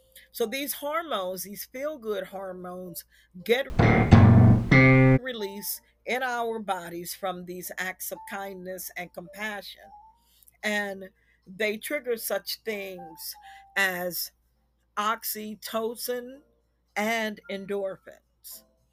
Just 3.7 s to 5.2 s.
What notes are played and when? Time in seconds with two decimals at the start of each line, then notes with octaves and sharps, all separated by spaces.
3.79 D1 A#2
4.11 D#1 F#2 A#2 A3
4.71 C3